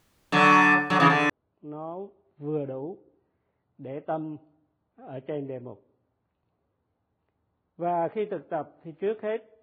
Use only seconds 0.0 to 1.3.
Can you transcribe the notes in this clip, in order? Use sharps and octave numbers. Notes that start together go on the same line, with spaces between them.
D3 F#3
D3 F#3
C#3 E3
D3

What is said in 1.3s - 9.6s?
nó vừa đủ để tâm ở trên đề mục và khi thực tập thì trước hết